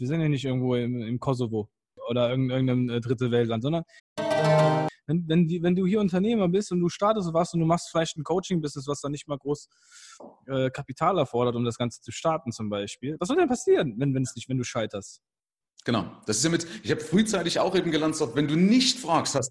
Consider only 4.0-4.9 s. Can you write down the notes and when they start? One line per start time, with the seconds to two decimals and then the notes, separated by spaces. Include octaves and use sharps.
4.18 A3 D#4
4.31 D#4 G4
4.38 D#3
4.44 F4 A4
4.58 C3 D#4 G4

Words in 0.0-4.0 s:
Wir sind ja nicht irgendwo im, im Kosovo oder irgendein, irgendeinem äh, dritte Weltland, sondern